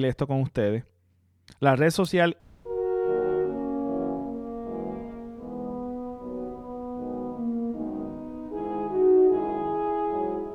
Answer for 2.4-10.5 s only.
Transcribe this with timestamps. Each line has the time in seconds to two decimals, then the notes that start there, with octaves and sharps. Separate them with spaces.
2.65 F#4 A#4
3.05 D#2 D#3 F#3
3.43 A#3 C#4
3.82 F#2 C#3 E3
4.21 A#3
4.61 F#2 E3 G#3
5.38 G#2 E3 G#3 B3
6.17 D#2 D#3 F#3 B3
6.56 B3
6.95 G#2 D#3 F#3
7.34 A#3
7.73 F#2 D#3 G#3 B3 D#4
8.51 G#2 D#3 G#3 E4 G#4
8.90 D#4 F#4
9.29 F#2 D#3 G#3 E4 G#4
10.07 G#2 F#3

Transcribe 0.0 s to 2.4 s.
esto con ustedes. La red social